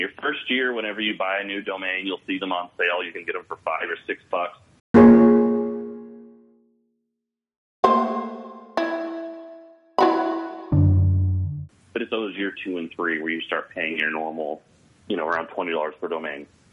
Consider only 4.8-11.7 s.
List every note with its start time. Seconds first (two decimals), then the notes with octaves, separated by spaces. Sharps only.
4.94 A#3 F4 G#4 C#5
7.84 A3 A#3 C5
8.77 E4
9.98 E4 F#4 B5
10.72 F#2 D3 D4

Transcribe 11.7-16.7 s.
But it's those year two and three where you start paying your normal, you know, around twenty dollars per domain.